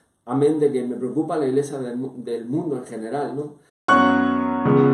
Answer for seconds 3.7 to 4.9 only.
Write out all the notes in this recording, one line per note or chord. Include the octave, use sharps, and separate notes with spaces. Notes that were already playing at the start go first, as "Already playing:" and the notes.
F#2 F#3 B3 C#6 F#6
C#2 C#3 G#3 B3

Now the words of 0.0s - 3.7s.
amén de que me preocupa la iglesia del, del mundo en general, ¿no?